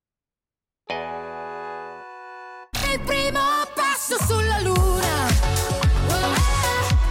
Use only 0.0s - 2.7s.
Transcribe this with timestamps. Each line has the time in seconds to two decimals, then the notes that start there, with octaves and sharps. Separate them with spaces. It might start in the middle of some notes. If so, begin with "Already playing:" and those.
0.90 E2 F#4 G#4 B4 D5 D#5 G#5 A5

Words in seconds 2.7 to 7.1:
Il primo passo sulla luna.